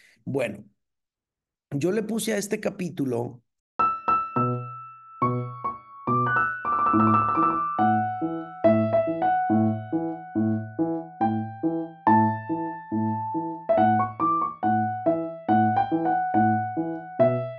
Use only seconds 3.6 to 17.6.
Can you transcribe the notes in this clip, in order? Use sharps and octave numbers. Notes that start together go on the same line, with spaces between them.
E6
E6
B2 E6
B2 C#6
C#6
B2 D6
F#6
E6
D6
E6
D6
E6
A2 D6
E6
D6
E6
D6
E6
E3 D6
E6
D6
A2 F#5
E3
A2 E5
E5
E3
F#5
A2
E3
A2
E3
A2 G5
E3
A2 A5
E3
A2
E3
E5
A2 F#5
C#6
E3 D6
C#6
A2 F#5
E3 E5
A2 F#5
G5
E3
F#5
A2 F#5
E3
B2 E5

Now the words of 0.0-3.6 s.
Bueno, yo le puse a este capítulo